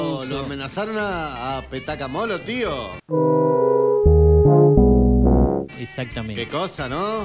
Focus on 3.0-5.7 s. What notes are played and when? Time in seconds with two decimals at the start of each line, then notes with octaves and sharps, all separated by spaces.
3.11 C3 D#3 A#4 B4
3.60 G#4
4.05 D#2
4.45 D3 F3 G#3 F4
4.77 B1 F2 G#2 G3 B3
5.21 C#2 G#2 F#3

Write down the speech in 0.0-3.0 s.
Caruso. lo amenazaron a, a Petaca Molo, tío.